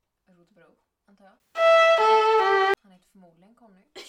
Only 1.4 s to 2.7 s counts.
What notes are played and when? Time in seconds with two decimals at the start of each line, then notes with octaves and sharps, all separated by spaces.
1.58 E5
2.01 A4
2.43 G4